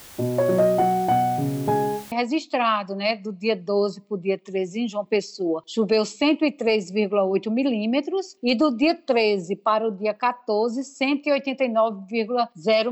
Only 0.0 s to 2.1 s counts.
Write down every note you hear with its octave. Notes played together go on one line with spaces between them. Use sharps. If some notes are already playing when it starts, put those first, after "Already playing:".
B2
C#5
F#3
D#5
F#3 F#5
B2 F#5
C#3
G#3 G#5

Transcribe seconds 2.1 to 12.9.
registrado, né, do dia 12 para o dia 13 em João Pessoa. Choveu 103,8 milímetros e do dia 13 para o dia 14, 189,0